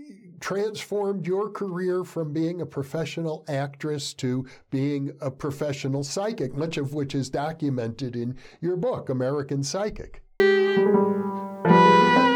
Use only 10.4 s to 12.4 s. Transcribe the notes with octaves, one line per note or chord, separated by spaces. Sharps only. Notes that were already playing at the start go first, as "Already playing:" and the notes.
Already playing: G#3 G4
G3
G#3
G3
F3
G3 B4
G#3
B3
C4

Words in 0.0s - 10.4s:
transformed your career from being a professional actress to being a professional psychic, much of which is documented in your book, American Psychic.